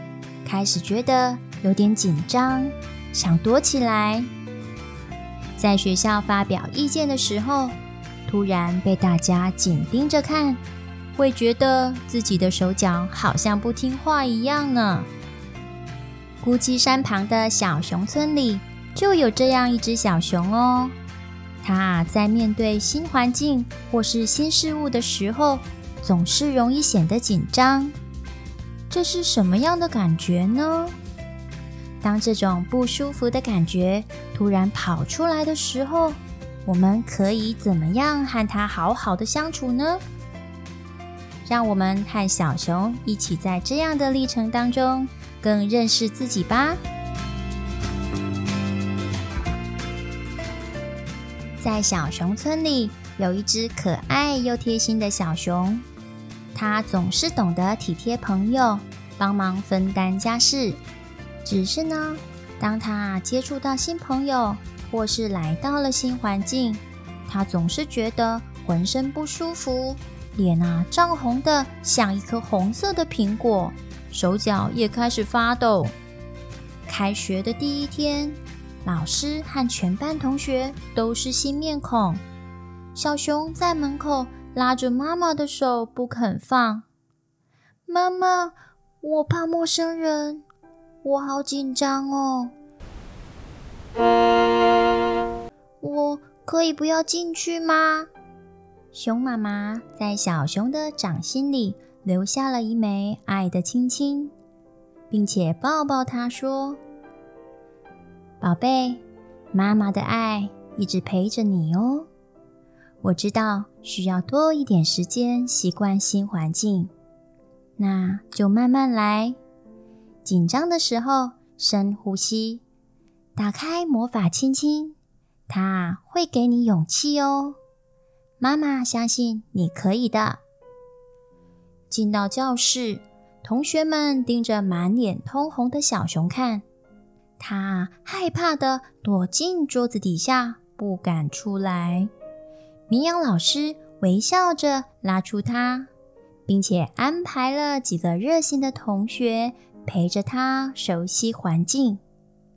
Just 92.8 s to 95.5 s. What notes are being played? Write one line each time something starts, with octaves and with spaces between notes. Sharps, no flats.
A#3 F4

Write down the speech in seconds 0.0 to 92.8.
开始觉得有点紧张，想躲起来。在学校发表意见的时候，突然被大家紧盯着看，会觉得自己的手脚好像不听话一样呢。孤栖山旁的小熊村里就有这样一只小熊哦，它在面对新环境或是新事物的时候，总是容易显得紧张，这是什么样的感觉呢？当这种不舒服的感觉突然跑出来的时候，我们可以怎么样和它好好的相处呢？让我们和小熊一起在这样的历程当中更认识自己吧。在小熊村里，有一只可爱又贴心的小熊。他总是懂得体贴朋友，帮忙分担家事。只是呢，当他接触到新朋友，或是来到了新环境，他总是觉得浑身不舒服，脸啊涨红的像一颗红色的苹果，手脚也开始发抖。开学的第一天，老师和全班同学都是新面孔，小熊在门口。拉着妈妈的手不肯放。妈妈，我怕陌生人，我好紧张哦。